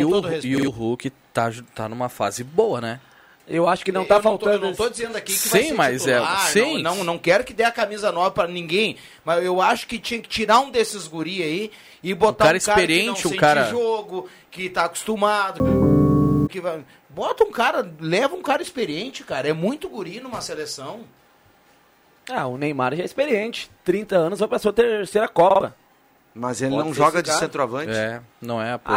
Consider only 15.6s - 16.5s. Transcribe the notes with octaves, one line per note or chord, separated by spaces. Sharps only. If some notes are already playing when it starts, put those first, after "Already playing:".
Already playing: E1 C4 C#6
G3
D3